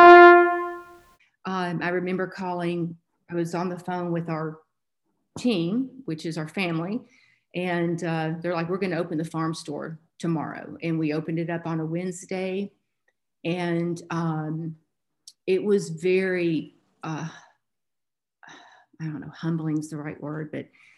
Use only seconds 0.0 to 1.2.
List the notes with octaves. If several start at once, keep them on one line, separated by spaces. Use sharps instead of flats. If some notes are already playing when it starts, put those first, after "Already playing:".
Already playing: F4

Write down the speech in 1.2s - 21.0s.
um, I remember calling, I was on the phone with our team, which is our family, and uh, they're like, we're going to open the farm store tomorrow. And we opened it up on a Wednesday. And um, it was very, uh, I don't know, humbling is the right word, but